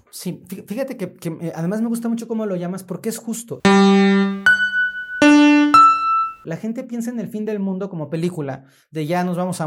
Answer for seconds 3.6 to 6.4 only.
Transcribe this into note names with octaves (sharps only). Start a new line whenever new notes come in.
G3
F#6
D4
E6